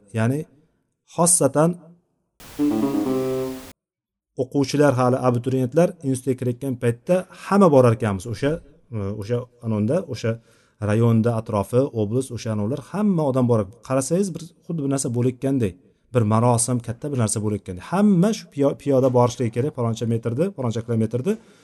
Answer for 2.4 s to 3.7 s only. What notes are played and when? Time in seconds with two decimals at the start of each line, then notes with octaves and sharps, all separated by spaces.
2.58 D3
2.70 A2
2.82 C#3
2.94 G#2
3.05 C3